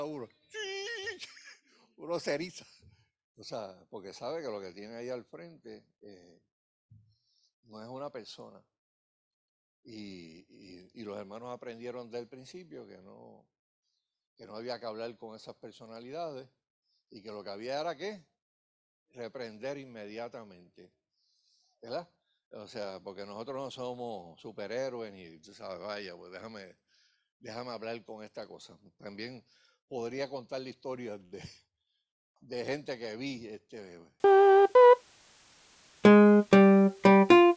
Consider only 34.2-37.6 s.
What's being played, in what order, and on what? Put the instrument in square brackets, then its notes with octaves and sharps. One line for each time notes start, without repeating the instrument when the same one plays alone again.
[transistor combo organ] G4
B4
[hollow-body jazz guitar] G#3
G3
G3
F4